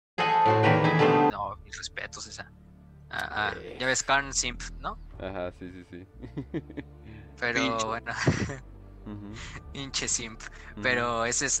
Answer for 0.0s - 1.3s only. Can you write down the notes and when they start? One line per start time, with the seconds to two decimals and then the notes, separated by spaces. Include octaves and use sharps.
0.18 G#4 A4 C5 D#5 F#5 G#5
0.45 A2 F#4 C5
0.63 E2 D#3 A#3 B4 G5
0.84 D#4 G#4 E5
0.99 D3 G3 A3 B3 C5